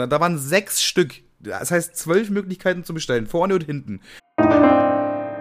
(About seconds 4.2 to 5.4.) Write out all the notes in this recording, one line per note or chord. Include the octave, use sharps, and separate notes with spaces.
A2 D#4
D4
C4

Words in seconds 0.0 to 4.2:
Da, da waren sechs Stück. Das heißt, zwölf Möglichkeiten zu bestellen, vorne und hinten.